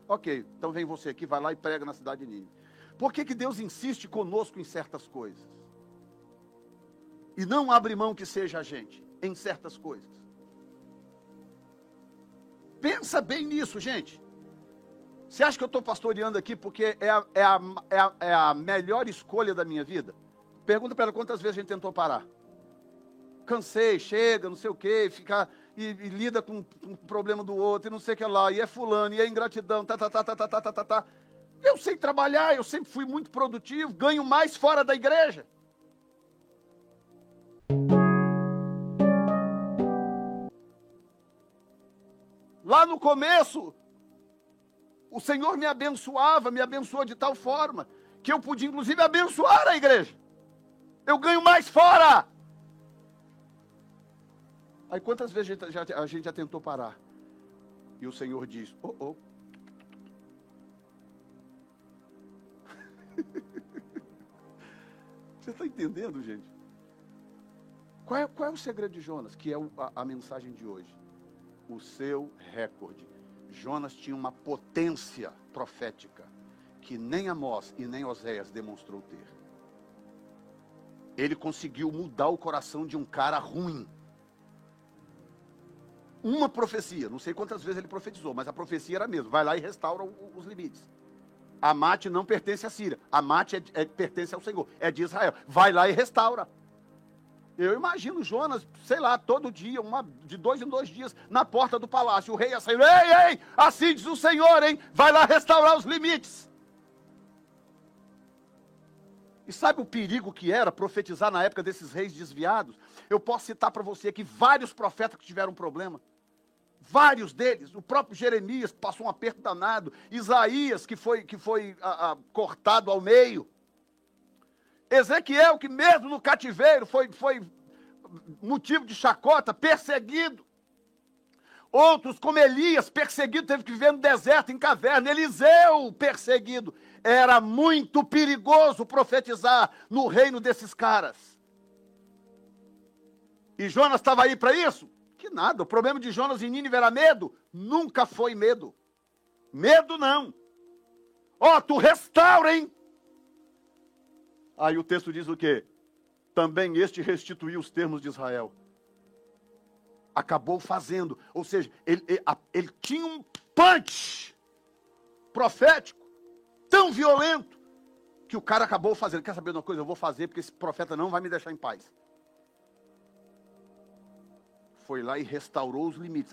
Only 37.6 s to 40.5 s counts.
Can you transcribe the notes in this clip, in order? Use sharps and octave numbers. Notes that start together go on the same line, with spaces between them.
C#3
F#3 E4 G#4 C#5
G3 C#4 D5
D#5
B3 G4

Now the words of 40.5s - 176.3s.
Lá no começo, o Senhor me abençoava, me abençoou de tal forma que eu podia inclusive abençoar a igreja. Eu ganho mais fora. Aí quantas vezes a gente já, a gente já tentou parar? E o Senhor diz: Oh, oh. Você está entendendo, gente? Qual é, qual é, o segredo de Jonas? Que é a, a mensagem de hoje. O seu recorde. Jonas tinha uma potência profética que nem Amós e nem Oséias demonstrou ter. Ele conseguiu mudar o coração de um cara ruim uma profecia, não sei quantas vezes ele profetizou, mas a profecia era mesmo: vai lá e restaura os limites. A mate não pertence à Síria, a mate é, é, pertence ao Senhor, é de Israel. Vai lá e restaura. Eu imagino Jonas, sei lá, todo dia, uma, de dois em dois dias, na porta do palácio. O rei ia sair, ei, ei, assim diz o Senhor, hein? Vai lá restaurar os limites. E sabe o perigo que era profetizar na época desses reis desviados? Eu posso citar para você aqui vários profetas que tiveram problema. Vários deles, o próprio Jeremias passou um aperto danado, Isaías que foi, que foi a, a, cortado ao meio, Ezequiel que mesmo no cativeiro foi, foi motivo de chacota, perseguido. Outros, como Elias, perseguido, teve que viver no deserto, em caverna. Eliseu, perseguido. Era muito perigoso profetizar no reino desses caras. E Jonas estava aí para isso? Que nada. O problema de Jonas e Nínive era medo? Nunca foi medo. Medo não. Ó, oh, tu restaura, hein? Aí o texto diz o quê? Também este restituiu os termos de Israel acabou fazendo. Ou seja, ele, ele, ele tinha um punch profético tão violento que o cara acabou fazendo. Quer saber de uma coisa? Eu vou fazer porque esse profeta não vai me deixar em paz. Foi lá e restaurou os limites.